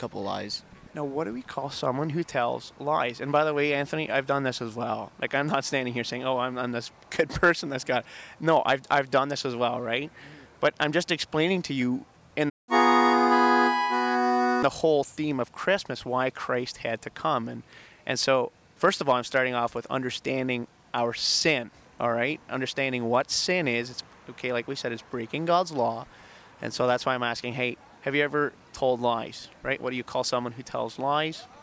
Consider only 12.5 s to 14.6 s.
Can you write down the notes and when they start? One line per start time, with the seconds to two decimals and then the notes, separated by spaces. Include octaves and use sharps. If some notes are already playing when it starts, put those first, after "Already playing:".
12.71 B3 F4 G#4 A#5 C#6
13.31 G#5 B5
13.91 B3 F#4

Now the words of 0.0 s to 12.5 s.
couple lies. Now, what do we call someone who tells lies? And by the way, Anthony, I've done this as well. Like, I'm not standing here saying, oh, I'm, I'm this good person that's got. No, I've, I've done this as well, right? But I'm just explaining to you in